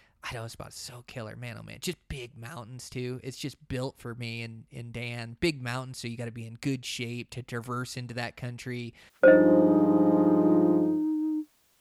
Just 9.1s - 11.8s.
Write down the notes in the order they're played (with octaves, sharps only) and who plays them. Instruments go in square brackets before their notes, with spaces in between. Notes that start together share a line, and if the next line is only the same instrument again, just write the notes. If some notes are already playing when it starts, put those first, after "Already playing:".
[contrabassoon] G2 [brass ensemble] F3 G#3 [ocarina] D#4 [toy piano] C5 D#5